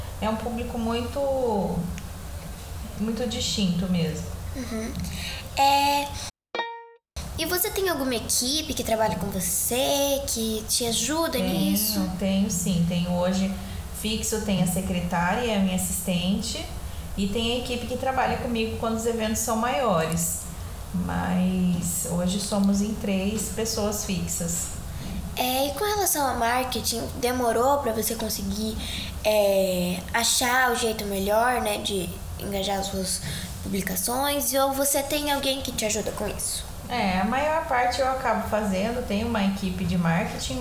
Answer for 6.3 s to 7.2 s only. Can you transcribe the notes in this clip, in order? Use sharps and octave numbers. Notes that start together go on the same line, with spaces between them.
A#4 A#5